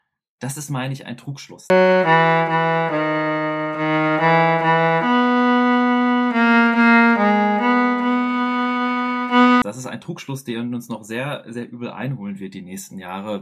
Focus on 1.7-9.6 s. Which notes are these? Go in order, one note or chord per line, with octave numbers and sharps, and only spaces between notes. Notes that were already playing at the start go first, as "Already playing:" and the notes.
Already playing: F#3
E3
E3
D#3
D#3
E3
E3
B3
A#3
A#3
G#3
B3
B3
B3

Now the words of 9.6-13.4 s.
Das ist ein Trugschluss, der uns noch sehr, sehr übel einholen wird die nächsten Jahre,